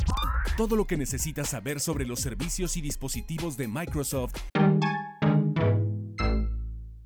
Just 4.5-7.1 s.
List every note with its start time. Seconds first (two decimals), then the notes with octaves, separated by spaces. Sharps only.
4.55 D#3 G3 G#3
4.82 G#5 A5 C#6
5.22 D3 D#3 G#3
5.56 G#2 B2 E3
6.18 A1 E6 C7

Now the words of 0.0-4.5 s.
Todo lo que necesitas saber sobre los servicios y dispositivos de Microsoft